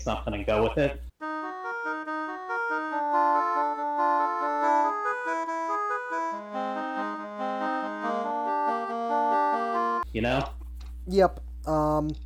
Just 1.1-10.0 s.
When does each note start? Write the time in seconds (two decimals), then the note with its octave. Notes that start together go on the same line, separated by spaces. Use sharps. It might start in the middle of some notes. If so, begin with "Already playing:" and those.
1.21 D#4
1.43 F#4
1.64 A#4
1.85 D#4
2.07 D#4
2.28 F#4
2.49 A#4
2.70 D#4
2.91 D4
3.13 F4
3.34 A4
3.55 D4
3.77 D4
3.98 F4
4.19 A4
4.41 D4
4.62 E4
4.84 G#4
5.05 B4
5.26 E4
5.47 E4
5.68 G#4
5.90 B4
6.11 E4
6.33 G#3
6.53 C4
6.75 D#4
6.96 G#3
7.18 G#3
7.39 C4
7.60 D#4
7.82 G#3
8.03 A#3
8.24 D4
8.46 G4
8.67 A#3
8.88 A#3
9.09 D4
9.31 G4
9.52 A#3
9.73 F4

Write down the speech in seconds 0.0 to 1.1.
something and go with it.